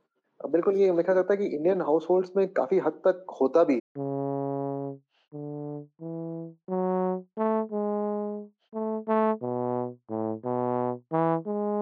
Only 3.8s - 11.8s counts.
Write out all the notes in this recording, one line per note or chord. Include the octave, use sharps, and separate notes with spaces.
C#3
D3
E3
F#3
A3
G#3
A3
A3
B2
A2
B2
E3
G#3